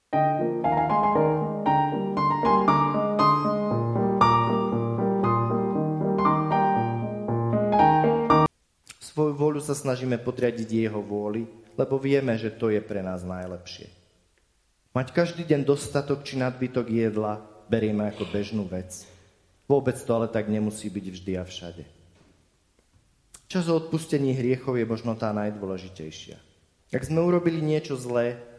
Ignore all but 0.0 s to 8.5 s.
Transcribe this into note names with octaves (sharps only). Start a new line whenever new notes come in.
D3 D#5 G5
F3 A#3
D#3 F5 G#5
A#5
F5 G#5
G#3 G#5 C6
G#5 C6
D#3 A#4 D5
G#3
D3 G5 A#5
G3 A#3
D3 C6
A#5
G3 A#3 G#5 C6
D3 A#5 D6
G#3
D3 C6 D#6
G#3
A#2
G3 A#3
A#2 A#5 D6
G3 A#3
A#2
G3 A#3
A#2 C6 D#6
G3 A#3
D#3
G3 A#3
C6
D#3 A#5 D6
G3 A#3 G5 A#5
A#2
G#3
A#2
G#3
G#5
D#3 G5 A#5
A#3
D#3 A#5 D6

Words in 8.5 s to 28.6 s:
Svoju vôľu sa snažíme podriadiť jeho vôli, lebo vieme, že to je pre nás najlepšie. Mať každý deň dostatok či nadbytok jedla berieme ako bežnú vec– Vôbec to ale tak nemusí byť vždy a všade. Čas o odpustení hriechov je možno tá najdôležitejšia. Ak sme urobili niečo zlé,